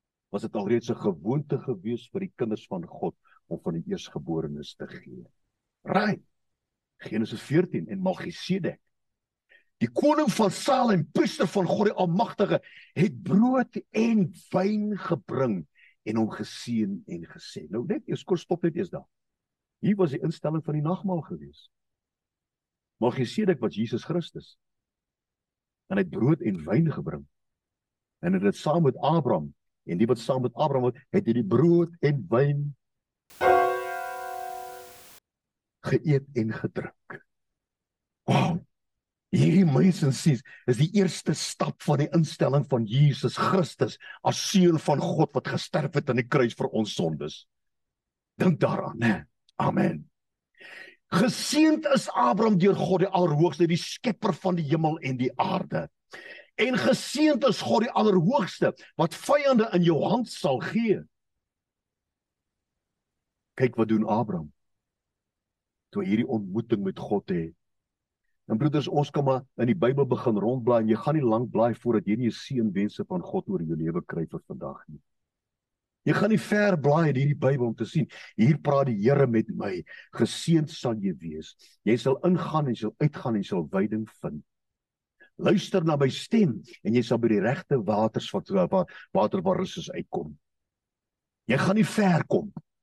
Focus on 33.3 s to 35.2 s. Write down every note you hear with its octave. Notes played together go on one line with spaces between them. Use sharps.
F#4 B4 C5 F5 C#6